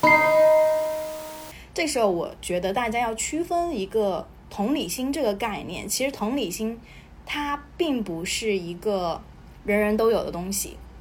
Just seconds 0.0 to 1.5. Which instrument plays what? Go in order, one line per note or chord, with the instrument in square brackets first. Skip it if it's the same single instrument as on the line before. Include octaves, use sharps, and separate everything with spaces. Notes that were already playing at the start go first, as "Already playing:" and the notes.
[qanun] D#4 [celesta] B5 C7